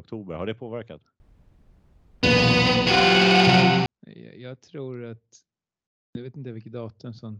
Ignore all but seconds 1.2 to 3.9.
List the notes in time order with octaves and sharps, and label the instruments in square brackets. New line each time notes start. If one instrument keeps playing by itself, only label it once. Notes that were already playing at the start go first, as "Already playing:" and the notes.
[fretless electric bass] B1 E2 A#2 [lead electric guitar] B3
[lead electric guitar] F#3 F4 [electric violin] G4 F#5
[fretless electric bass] C3 F3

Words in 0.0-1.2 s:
oktober, har det påverkat?